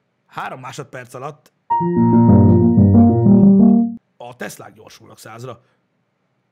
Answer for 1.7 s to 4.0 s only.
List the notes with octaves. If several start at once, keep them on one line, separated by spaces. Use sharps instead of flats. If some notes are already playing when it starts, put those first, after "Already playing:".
Already playing: A#5
F3
A#2
A#2
G2
F3
A#3
G2
A#3
A#2
G3
G3
A#3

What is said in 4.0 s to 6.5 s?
a Teslák gyorsulnak százra,